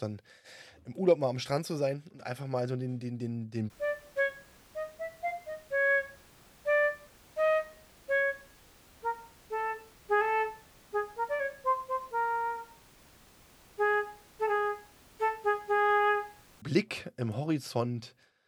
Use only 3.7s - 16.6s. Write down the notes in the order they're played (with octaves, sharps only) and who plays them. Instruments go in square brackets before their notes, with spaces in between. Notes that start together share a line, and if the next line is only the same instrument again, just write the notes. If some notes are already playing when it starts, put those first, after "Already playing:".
[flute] D5
C#5
D#5
E5
F5
D#5
C#5
D5
D#5
C#5
A#4
A4
G#4
A4
G#4
A#4
D5
C#5
C5
C5
A#4
G#4
A4
G#4
A4
G#4
G#4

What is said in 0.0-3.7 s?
dann im Urlaub mal am Strand zu sein und einfach mal so den, den, den, den